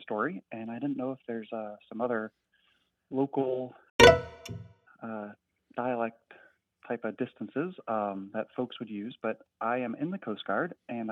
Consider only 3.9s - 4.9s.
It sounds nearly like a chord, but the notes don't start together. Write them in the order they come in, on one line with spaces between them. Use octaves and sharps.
A#4 B4 E5